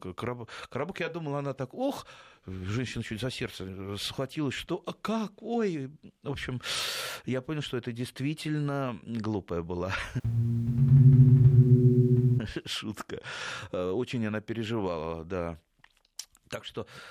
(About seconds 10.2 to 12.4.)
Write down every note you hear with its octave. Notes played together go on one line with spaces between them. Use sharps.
A#2
C3
C#3
B2
C3
B2
A#2
B2
A#2
B2
B2